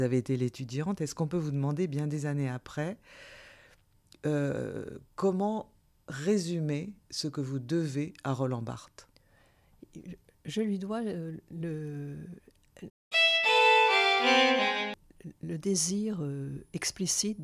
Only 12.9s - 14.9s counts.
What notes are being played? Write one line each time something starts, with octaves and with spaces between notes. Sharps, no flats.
E5
A4 B4
G4 F5
B3 C4
G#3